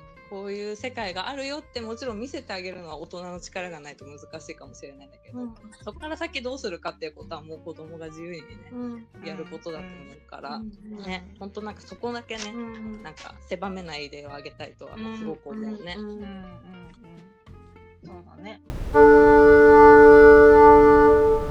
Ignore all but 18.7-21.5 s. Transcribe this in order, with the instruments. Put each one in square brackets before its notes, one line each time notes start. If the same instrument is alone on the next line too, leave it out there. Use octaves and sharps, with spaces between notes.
[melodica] D4 [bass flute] A4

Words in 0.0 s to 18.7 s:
こういう世界があるよってもちろん見せてあげるのは大人の力がないと難しいかもしれないんだけど、うん。そこから先どうするかっていうことはもう子供が自由にね、うん。やることだと思うから、うん。ね本当なんかそこだけね、うん。なんか狭めないであげたいとはすごく思うね。そうだね。